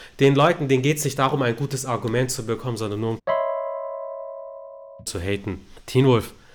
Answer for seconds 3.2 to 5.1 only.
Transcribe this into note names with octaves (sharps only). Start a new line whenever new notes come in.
C#5 D#5 E5 B5 C6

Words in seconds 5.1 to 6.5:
zu haten. Teen Wolf,